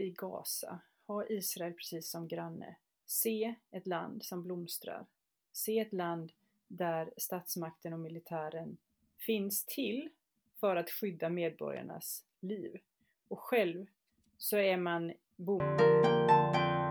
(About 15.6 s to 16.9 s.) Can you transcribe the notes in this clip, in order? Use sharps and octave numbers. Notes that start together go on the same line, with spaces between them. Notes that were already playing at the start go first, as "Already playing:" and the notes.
Already playing: F2 D3 G4
F3 A#4
A#3 G5
D3 A5
F2 G5